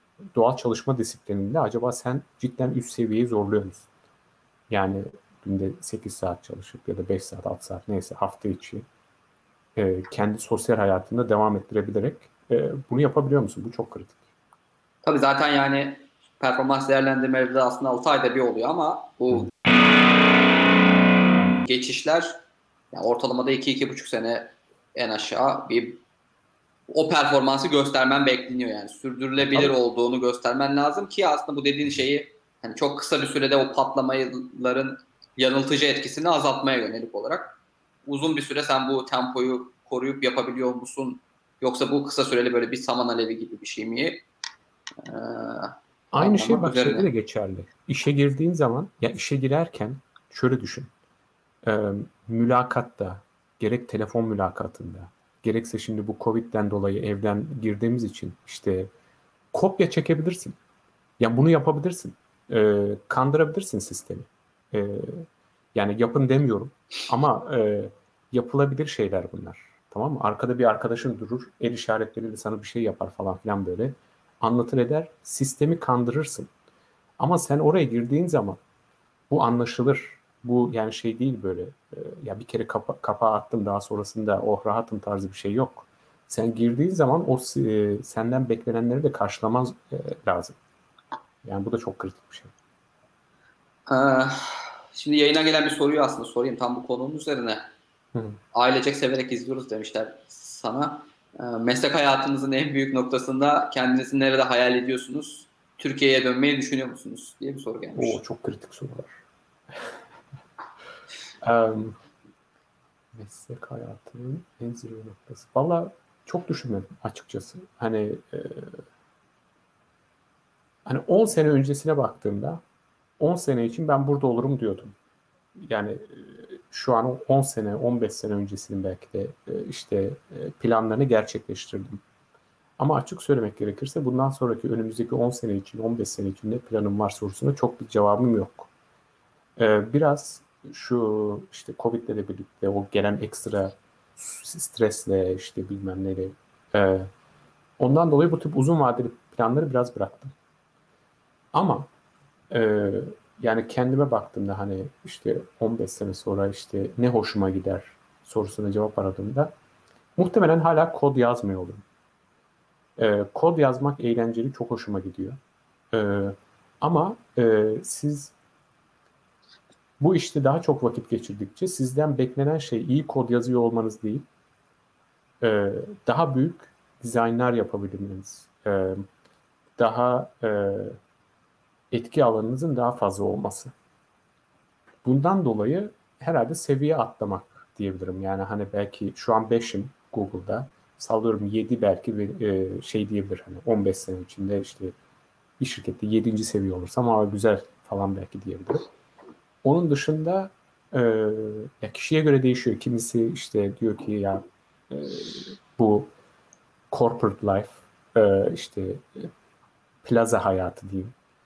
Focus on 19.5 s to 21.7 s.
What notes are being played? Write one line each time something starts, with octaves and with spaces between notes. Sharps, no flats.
F#2 B3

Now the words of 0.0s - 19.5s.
doğal çalışma disiplininde acaba sen cidden üst seviyeyi zorluyor musun? Yani günde 8 saat çalışıp ya da 5 saat, 6 saat neyse hafta içi e, kendi sosyal hayatında devam ettirebilerek e, bunu yapabiliyor musun? Bu çok kritik. Tabii zaten yani performans değerlendirmeleri de aslında 6 ayda bir oluyor ama bu Hı.